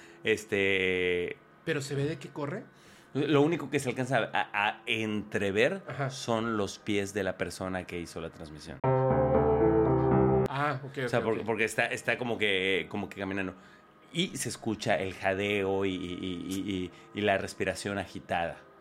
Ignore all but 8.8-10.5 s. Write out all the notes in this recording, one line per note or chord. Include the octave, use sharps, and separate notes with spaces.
C3 C5
D2
D2 A4
E3
C3 G4
C2